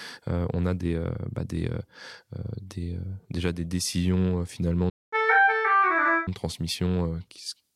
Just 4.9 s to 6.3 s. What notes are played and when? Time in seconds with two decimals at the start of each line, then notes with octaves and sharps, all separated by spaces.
5.13 A4
5.30 G5
5.48 A4
5.65 G4
5.83 F#4
5.90 E4
5.98 D4
6.05 E4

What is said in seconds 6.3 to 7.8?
de transmission qui